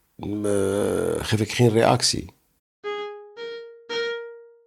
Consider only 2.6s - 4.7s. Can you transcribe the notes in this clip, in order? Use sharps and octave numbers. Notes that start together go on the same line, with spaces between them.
G#4
A#4
A#4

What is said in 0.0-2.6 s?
eh, geef ik geen reactie.